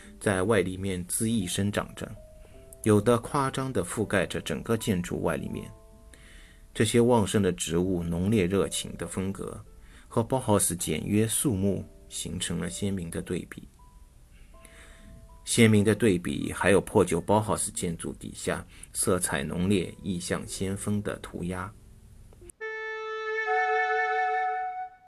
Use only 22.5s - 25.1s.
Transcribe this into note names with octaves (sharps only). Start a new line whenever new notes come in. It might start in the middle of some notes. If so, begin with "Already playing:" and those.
A4
F#5